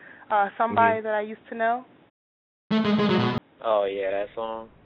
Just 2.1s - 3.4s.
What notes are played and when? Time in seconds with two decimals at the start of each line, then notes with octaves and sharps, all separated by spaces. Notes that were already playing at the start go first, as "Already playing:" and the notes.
2.71 A3
2.85 G#3
2.99 G#3
3.09 F#3
3.18 B2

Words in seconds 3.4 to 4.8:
Oh yeah, that song.